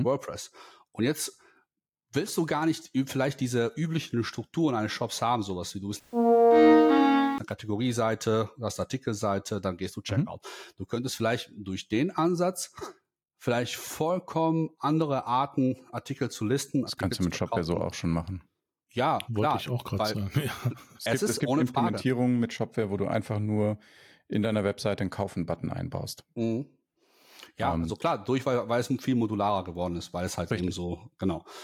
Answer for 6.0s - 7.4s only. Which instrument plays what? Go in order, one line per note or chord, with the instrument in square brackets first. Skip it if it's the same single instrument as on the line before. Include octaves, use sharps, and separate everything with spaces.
[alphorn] A#3
[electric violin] D#4
C#4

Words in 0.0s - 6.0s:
WordPress. Und jetzt willst du gar nicht vielleicht diese üblichen Strukturen eines Shops haben, sowas wie du bist